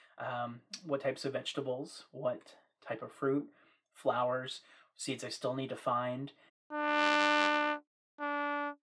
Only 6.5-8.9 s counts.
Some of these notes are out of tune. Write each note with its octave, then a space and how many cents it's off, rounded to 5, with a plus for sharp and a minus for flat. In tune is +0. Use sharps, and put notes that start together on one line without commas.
D4 +25
D4 -20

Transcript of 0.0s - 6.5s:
um, what types of vegetables, what type of fruit, flowers, seeds I still need to find.